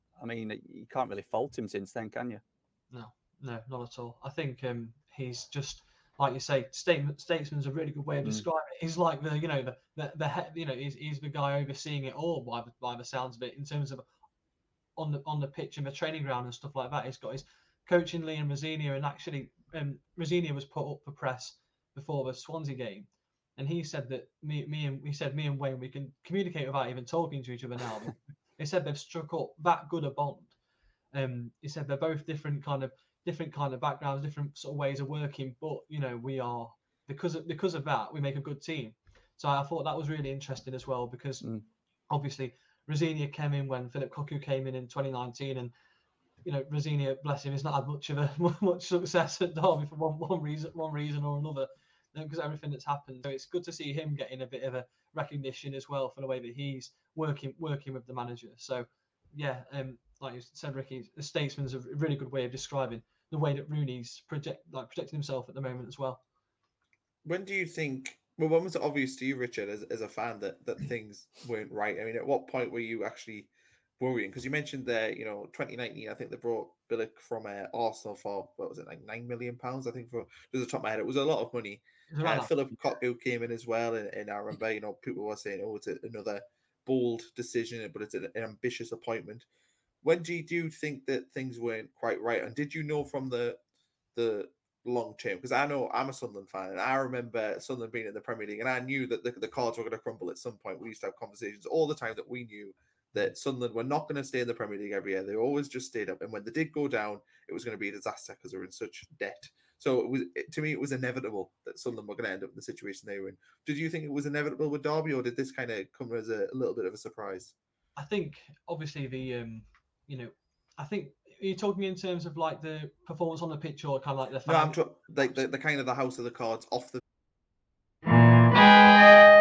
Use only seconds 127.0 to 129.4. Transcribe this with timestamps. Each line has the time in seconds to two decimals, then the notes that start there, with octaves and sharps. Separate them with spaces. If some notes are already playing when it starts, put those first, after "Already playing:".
128.05 A#2 E3
128.55 G#3 G#4 B4 G5
128.98 D#5